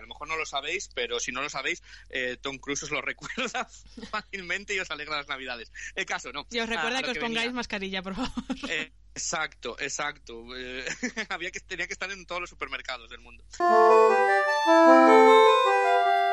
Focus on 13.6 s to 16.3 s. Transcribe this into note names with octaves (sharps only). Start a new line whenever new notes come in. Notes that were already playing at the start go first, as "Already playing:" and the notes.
Already playing: F4
A3
B4
G4
D5
A5
E4
C4
A4
C5
B4
G4
F5
G4